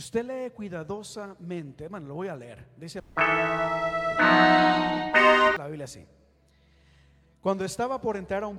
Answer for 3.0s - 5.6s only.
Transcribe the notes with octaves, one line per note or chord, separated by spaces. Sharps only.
D#3 E3 A4 E5
F3 F#3 B3 D#4 F#5
B3 D#4 F#4 G4 D#5 A#5 C6